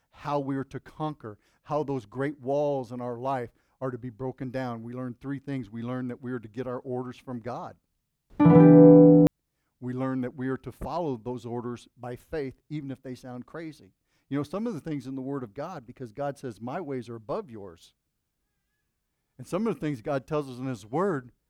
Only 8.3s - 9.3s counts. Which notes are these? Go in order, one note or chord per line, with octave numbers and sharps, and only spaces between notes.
D4
E3
B3
E3
G4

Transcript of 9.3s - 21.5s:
We learn that we are to follow those orders by faith, even if they sound crazy. You know, some of the things in the Word of God, because God says, My ways are above yours. And some of the things God tells us in His Word,